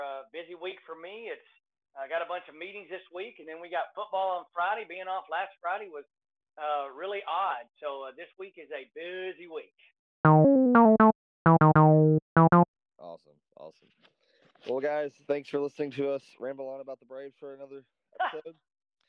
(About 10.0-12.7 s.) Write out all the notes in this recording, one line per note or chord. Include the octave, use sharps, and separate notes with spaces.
D#3
C#4
C4
B3
A#3
A3
A3
E3
D#3
D#3
E3
F3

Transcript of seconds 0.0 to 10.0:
uh, busy week for me. It's I got a bunch of meetings this week, and then we got football on Friday. Being off last Friday was uh, really odd. So uh, this week is a busy week.